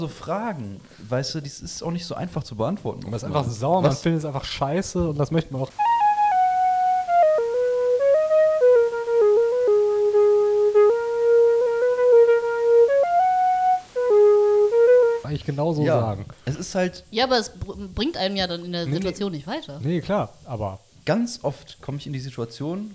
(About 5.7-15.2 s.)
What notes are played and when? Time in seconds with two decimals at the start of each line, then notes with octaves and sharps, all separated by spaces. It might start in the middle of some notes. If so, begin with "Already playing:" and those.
5.79 G#5
5.85 A#5
6.00 G#5
6.17 G#5
6.32 F#5
7.08 F5
7.23 D#5
7.38 A#4
7.54 B4
7.99 C#5
8.14 D#5
8.30 D#5
8.61 B4
8.76 A#4
8.92 A#4
9.07 A#4
9.21 G#4
9.37 A#4
9.52 B4
9.68 G#4
10.13 G#4
10.74 G#4
10.90 A#4
11.61 B4
11.66 A#4
11.82 B4
11.97 B4
12.12 A#4
12.27 A#4
12.42 A#4
12.88 C#5
13.03 F5
13.20 F#5
13.96 B4
14.10 G#4
14.71 A#4
14.87 B4
15.03 A#4